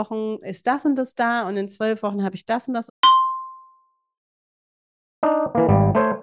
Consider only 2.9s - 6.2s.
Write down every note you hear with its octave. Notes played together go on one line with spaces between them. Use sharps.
C6
D4 D#4
E3 A#3
G#1 G3
A3 C5 C#5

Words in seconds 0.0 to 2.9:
Wochen ist das und das da und in zwölf Wochen habe ich das und das